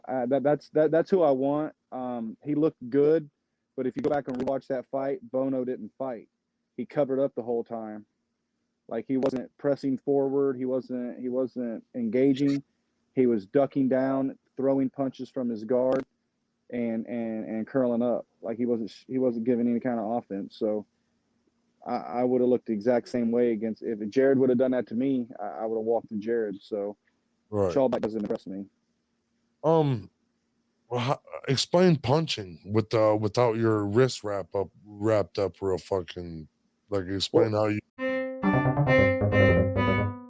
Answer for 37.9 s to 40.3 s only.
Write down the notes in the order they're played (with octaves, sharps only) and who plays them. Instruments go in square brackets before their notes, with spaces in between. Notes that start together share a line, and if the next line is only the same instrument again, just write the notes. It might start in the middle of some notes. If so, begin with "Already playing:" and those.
[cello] C4
[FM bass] G3 [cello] D4
[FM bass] C3
C3
D3
[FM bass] C3 [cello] C4
[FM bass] G2
G#2
[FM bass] G#2 [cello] C4
[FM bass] G2
F2
G2
[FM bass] G2 [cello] B3
[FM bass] G2
G#2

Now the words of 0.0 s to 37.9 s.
I that that's that that's who I want. Um, he looked good. But if you go back and rewatch that fight, Bono didn't fight. He covered up the whole time. Like he wasn't pressing forward. He wasn't he wasn't engaging. He was ducking down, throwing punches from his guard and and and curling up. Like he wasn't he wasn't giving any kind of offense. So I, I would have looked the exact same way against if Jared would have done that to me, I, I would have walked to Jared. So right. Chalback doesn't impress me. Um well, explain punching with uh without your wrist wrap up wrapped up real fucking like explain well, how you